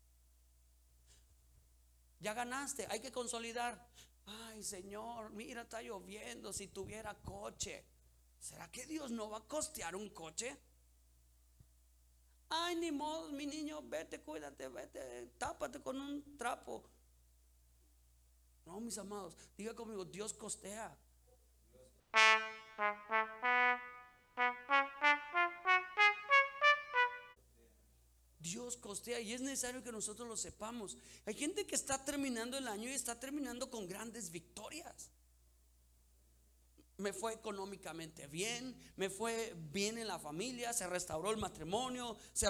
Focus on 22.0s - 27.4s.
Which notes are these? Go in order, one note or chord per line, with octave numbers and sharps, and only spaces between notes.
A3
G#3
A3
B3
B3
C#4
D4
F4
F#4
G#4
C#5
D5
B4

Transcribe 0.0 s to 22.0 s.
Ya ganaste, hay que consolidar. Ay, Señor, mira, está lloviendo. Si tuviera coche, ¿será que Dios no va a costear un coche? Ay, ni modo, mi niño, vete, cuídate, vete, tápate con un trapo. No, mis amados, diga conmigo, Dios costea.